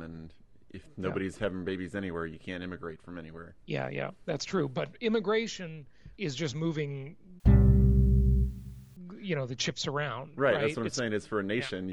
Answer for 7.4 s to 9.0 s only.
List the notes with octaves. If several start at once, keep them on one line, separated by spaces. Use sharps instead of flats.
B1 A2 C3 G3